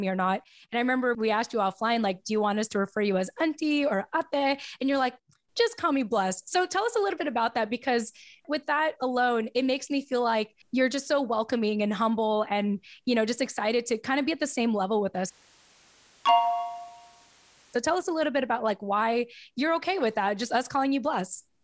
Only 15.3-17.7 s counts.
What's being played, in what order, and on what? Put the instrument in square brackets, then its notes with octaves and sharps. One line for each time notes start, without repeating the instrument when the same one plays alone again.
[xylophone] F5 A#5 C#6